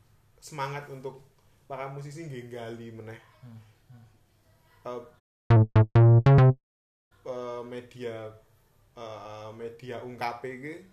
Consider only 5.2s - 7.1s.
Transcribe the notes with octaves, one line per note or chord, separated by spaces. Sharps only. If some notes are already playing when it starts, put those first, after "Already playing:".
A#2
A2
A2
A#2
C#3
C3